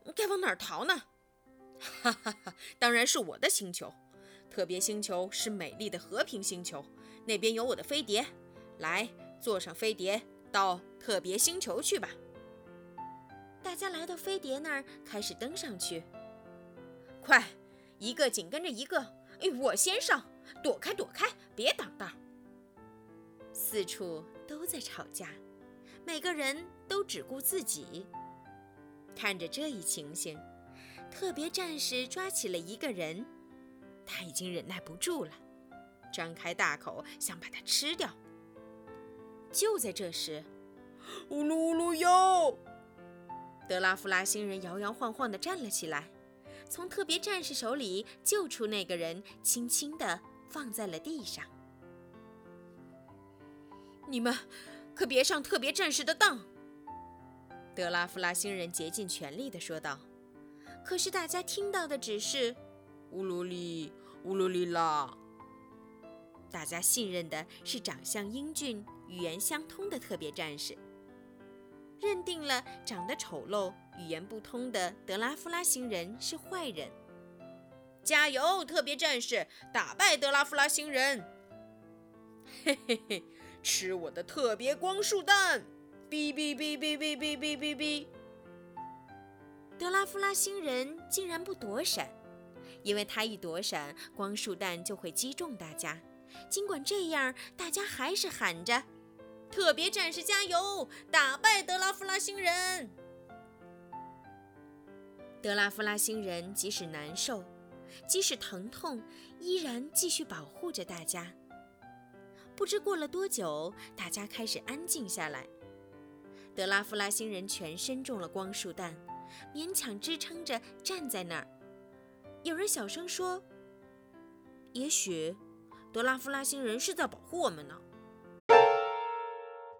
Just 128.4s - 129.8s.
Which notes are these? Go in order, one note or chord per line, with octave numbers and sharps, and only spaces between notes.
A4 A#4 C#5 F5 G5 A5